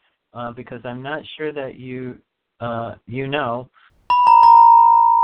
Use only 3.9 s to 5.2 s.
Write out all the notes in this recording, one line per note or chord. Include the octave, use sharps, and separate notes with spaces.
B5
A#5
A#5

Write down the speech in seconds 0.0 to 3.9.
uh, because I'm not sure that you uh, you know,